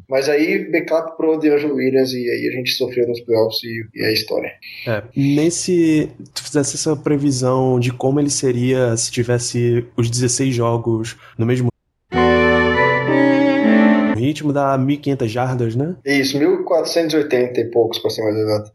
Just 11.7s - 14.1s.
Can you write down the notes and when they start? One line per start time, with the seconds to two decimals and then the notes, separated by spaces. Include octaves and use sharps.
12.14 E2 B3 F#4 A4 D5 C6
12.75 C3 B4
13.08 C#4 D#4 G4
13.60 A3 C4 D4